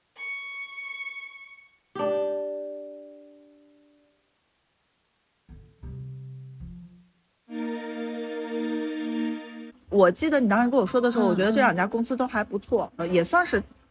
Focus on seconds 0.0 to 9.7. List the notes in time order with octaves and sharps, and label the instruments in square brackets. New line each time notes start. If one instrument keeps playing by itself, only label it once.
[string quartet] C#6
[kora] D4 G4
[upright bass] D3
C3 G3
F3
[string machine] A#3 D#4 A#4 A6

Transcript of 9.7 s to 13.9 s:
我记得你当时跟我说的时候，我觉得这两家公司都还不错，呃，也算是。